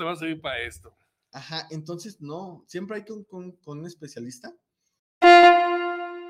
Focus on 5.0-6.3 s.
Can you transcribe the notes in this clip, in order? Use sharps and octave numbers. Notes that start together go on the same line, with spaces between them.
F4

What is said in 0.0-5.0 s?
te va a servir para esto. Ajá, entonces no, siempre hay que con, con un especialista,